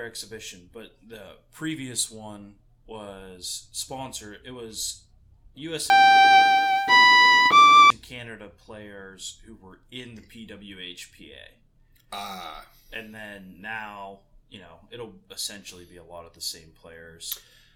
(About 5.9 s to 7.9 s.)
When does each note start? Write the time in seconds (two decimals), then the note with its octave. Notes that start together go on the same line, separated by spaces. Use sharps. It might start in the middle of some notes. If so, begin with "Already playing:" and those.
Already playing: G5
6.89 B5
7.52 D6